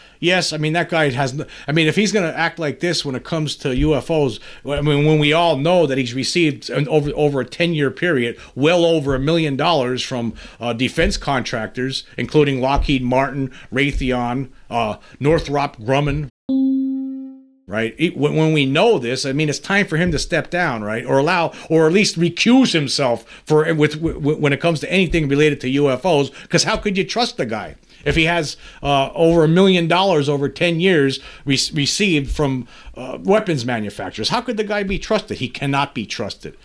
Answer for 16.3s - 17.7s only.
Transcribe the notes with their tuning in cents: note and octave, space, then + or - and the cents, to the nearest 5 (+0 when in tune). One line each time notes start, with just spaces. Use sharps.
C4 +30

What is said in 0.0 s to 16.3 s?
yes, I mean that guy has. I mean, if he's going to act like this when it comes to UFOs, I mean, when we all know that he's received over over a ten year period, well over a million dollars from uh, defense contractors, including Lockheed Martin, Raytheon, uh, Northrop Grumman,